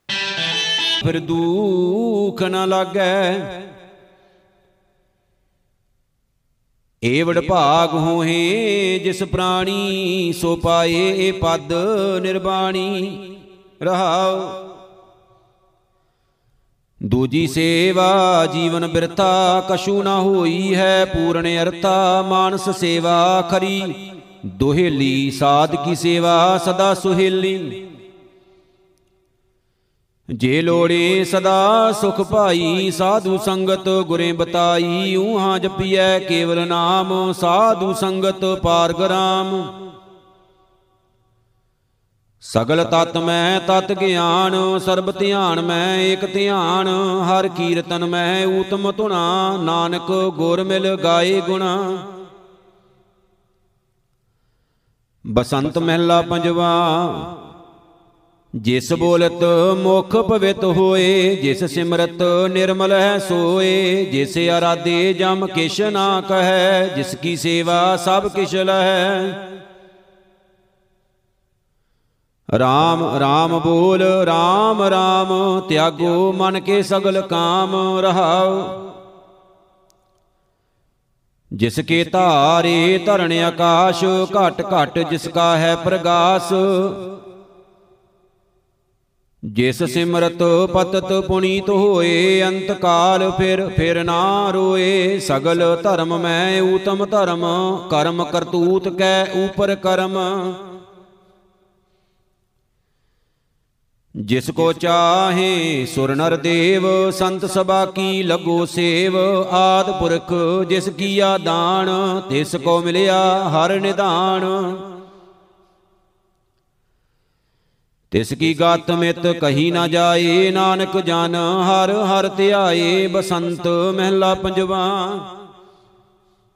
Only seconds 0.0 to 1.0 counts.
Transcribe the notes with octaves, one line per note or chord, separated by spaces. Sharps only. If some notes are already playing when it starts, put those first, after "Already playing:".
G3
E3
A4
E4